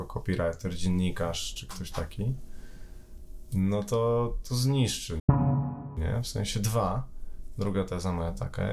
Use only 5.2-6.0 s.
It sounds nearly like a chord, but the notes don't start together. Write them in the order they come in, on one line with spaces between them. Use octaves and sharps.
C#3 A#3 B3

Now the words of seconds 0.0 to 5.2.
copywriter, dziennikarz czy ktoś taki, no to, to zniszczy,